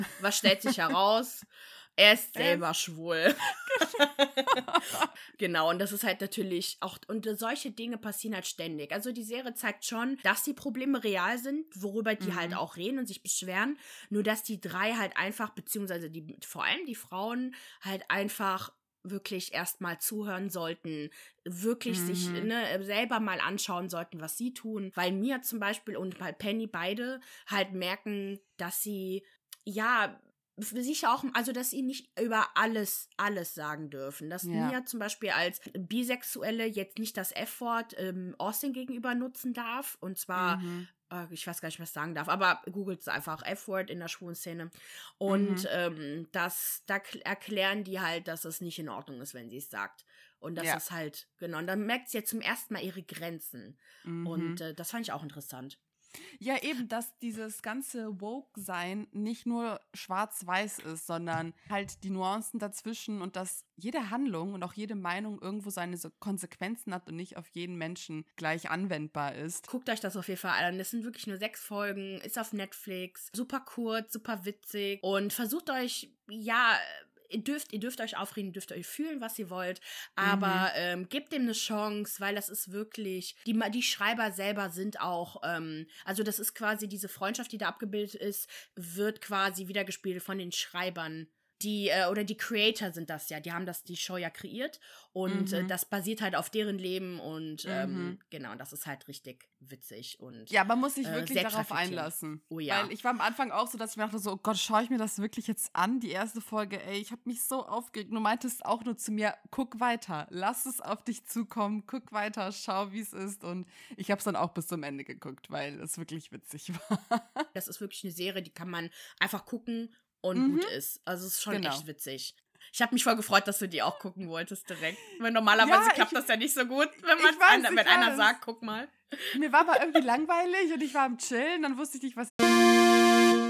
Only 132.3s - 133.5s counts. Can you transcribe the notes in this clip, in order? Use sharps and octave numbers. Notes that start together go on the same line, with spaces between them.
A#3 F4